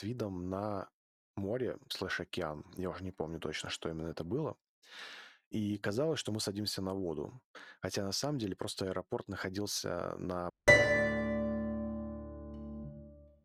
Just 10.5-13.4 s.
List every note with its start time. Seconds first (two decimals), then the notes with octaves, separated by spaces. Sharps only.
10.68 D2 A2 D3 D5 B6